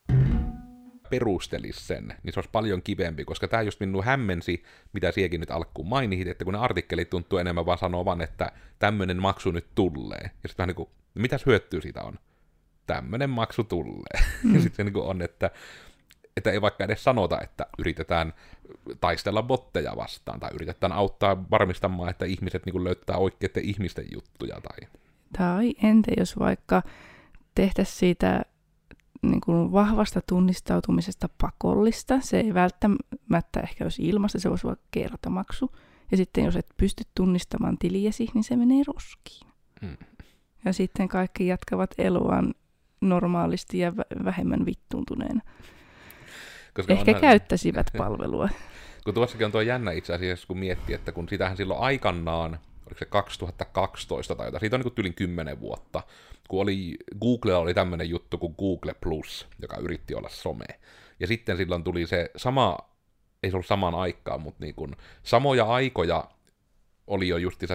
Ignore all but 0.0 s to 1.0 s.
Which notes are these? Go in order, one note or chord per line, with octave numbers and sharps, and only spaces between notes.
C#3
D3
C#4
D4
B3